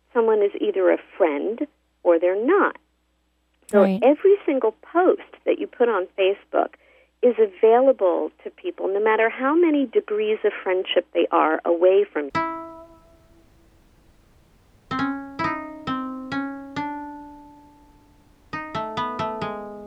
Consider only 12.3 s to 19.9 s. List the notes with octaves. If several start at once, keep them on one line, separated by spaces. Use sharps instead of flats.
E4
C4
C#4
E4
D#4
C4
C#4
D4
D#4
A3
B3
A3
G#3